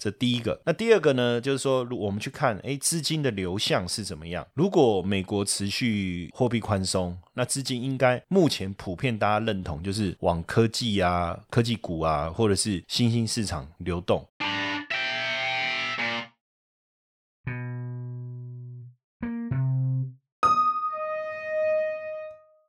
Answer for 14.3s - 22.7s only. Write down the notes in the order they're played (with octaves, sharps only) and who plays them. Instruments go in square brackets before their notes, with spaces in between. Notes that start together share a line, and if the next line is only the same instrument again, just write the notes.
[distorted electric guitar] D4 B5
E5 G5
A#2
[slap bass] B2
A#3
C3
[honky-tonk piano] D#6
[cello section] D#5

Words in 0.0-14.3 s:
这第一个。那第二个呢，就是说如我们。去看，哎，资金的流向是怎么样？如果美国持续货币宽松，那资金应该目前普遍大家认同就是往科技啊、科技股啊，或者是新兴市场流动。